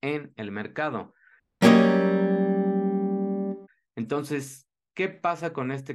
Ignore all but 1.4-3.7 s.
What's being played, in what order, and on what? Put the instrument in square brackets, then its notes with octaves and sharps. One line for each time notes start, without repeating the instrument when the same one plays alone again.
[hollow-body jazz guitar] F#3 G3 A#3 C4 C#4 D#5